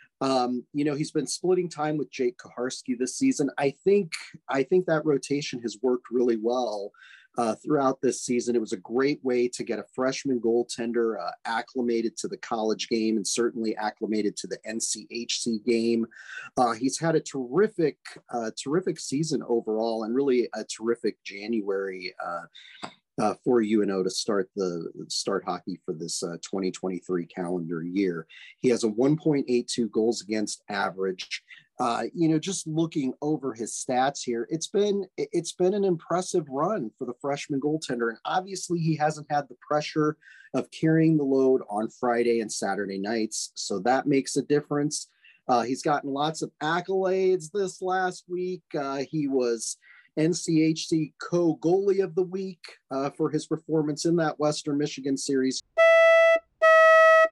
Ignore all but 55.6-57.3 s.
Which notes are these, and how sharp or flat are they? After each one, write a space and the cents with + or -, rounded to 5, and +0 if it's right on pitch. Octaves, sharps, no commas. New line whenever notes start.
E5 +0
E5 -40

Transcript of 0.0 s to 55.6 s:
Um, you know, he's been splitting time with Jake Kucharski this season. I think I think that rotation has worked really well uh, throughout this season. It was a great way to get a freshman goaltender uh, acclimated to the college game and certainly acclimated to the NCHC game. Uh, he's had a terrific, uh, terrific season overall, and really a terrific January. Uh, uh, for UNO to start the start hockey for this uh, 2023 calendar year. He has a 1.82 goals against average. Uh, you know, just looking over his stats here, it's been it's been an impressive run for the freshman goaltender, and obviously he hasn't had the pressure of carrying the load on Friday and Saturday nights, so that makes a difference. Uh, he's gotten lots of accolades this last week. Uh, he was NCHC co goalie of the week uh, for his performance in that Western Michigan series.